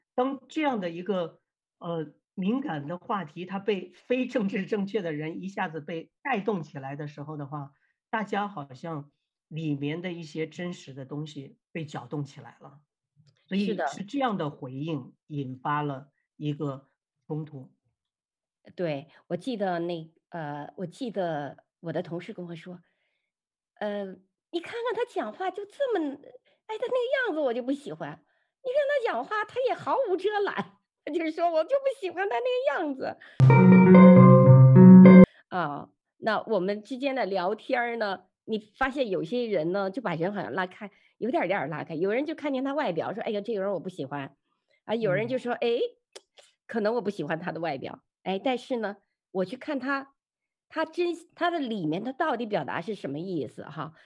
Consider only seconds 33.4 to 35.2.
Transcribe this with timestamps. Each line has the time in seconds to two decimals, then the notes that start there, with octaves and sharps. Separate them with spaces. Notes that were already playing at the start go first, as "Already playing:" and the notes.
Already playing: C3
33.50 A#4
33.56 F#3
33.72 A#4
33.86 F#3
33.95 C5
34.16 C3 C5
34.46 C3
34.76 F#3
35.06 F#3 C5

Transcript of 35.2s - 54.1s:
啊。那我们之间的聊天呢，你发现有些人呢就把人好像拉开，有点点拉开。有人就看见他外表，说，哎呀，这个人我不喜欢啊。有人就说，哎，可能我不喜欢他的外表，哎，但是呢，我去看他。他真，他的里面他到底表达是什么意思哈？